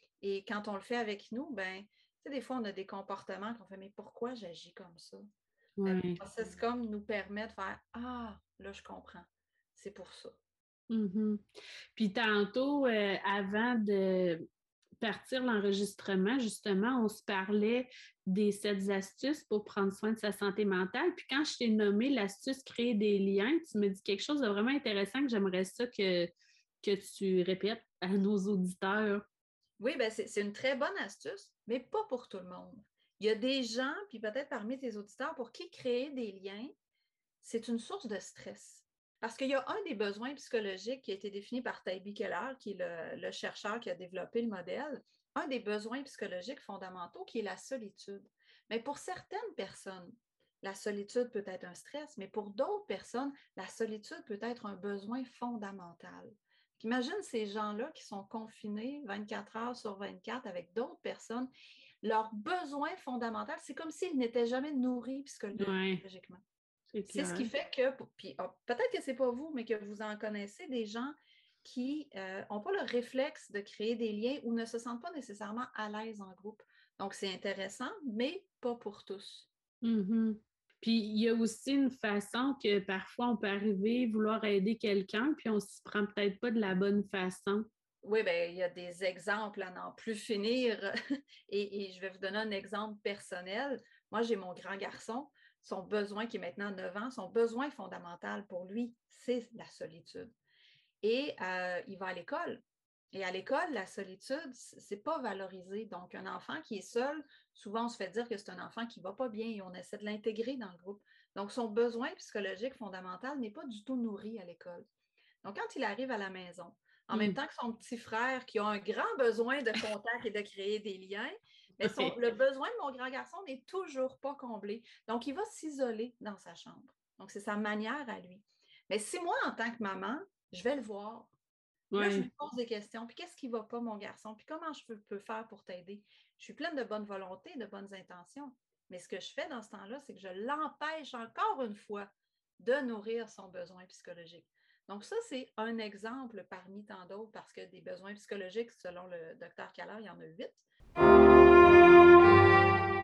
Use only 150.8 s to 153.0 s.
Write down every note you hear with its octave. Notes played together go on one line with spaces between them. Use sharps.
D2 C3 D#3 F4
F4
F2 D#3
G2 F3 G4